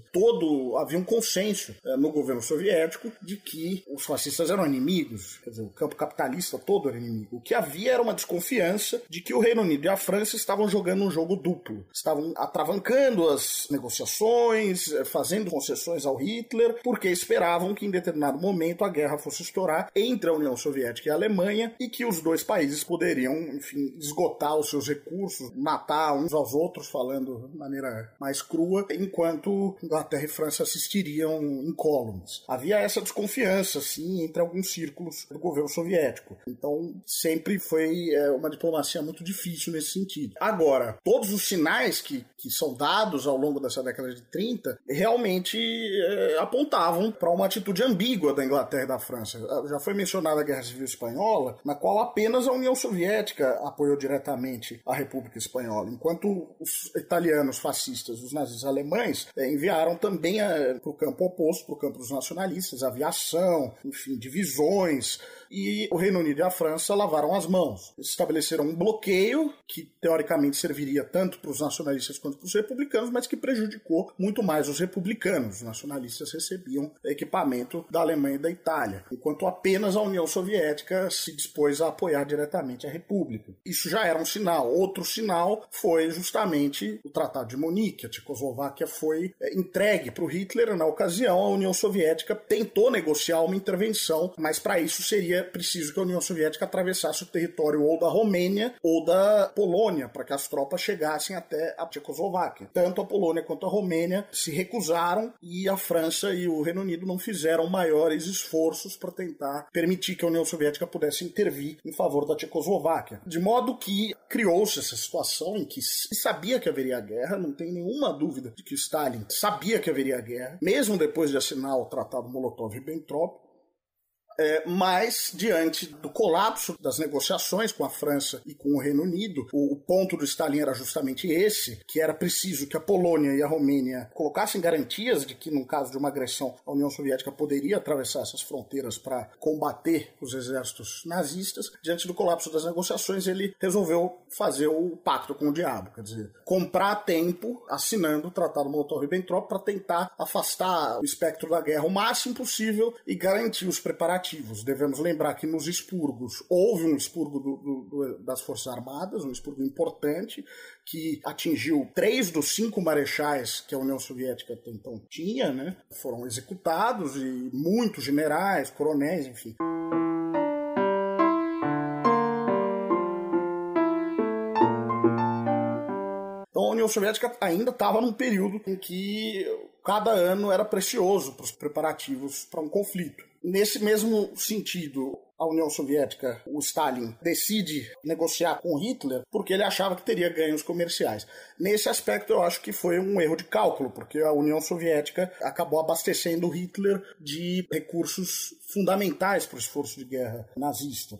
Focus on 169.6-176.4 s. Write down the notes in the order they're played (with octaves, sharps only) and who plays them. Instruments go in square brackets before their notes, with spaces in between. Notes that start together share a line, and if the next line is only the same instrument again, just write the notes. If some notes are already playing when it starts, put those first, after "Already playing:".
Already playing: [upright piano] E3 C6
E3
D4 A#5
G3
E4 C6
D3
A#3 C6
G3
F3 C6
F3
E4
A3
A5
A#2 A#5
C6
A#2
A5
D4 G5
G3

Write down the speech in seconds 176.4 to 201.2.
Então a União Soviética ainda estava num período em que cada ano era precioso para os preparativos para um conflito. Nesse mesmo sentido, a União Soviética, o Stalin, decide negociar com Hitler porque ele achava que teria ganhos comerciais. Nesse aspecto, eu acho que foi um erro de cálculo, porque a União Soviética acabou abastecendo Hitler de recursos fundamentais para o esforço de guerra nazista.